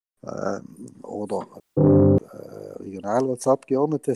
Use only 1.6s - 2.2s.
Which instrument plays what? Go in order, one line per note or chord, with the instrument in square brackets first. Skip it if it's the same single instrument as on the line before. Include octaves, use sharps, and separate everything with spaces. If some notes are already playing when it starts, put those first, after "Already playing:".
[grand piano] G1 G2 D3 G3 C4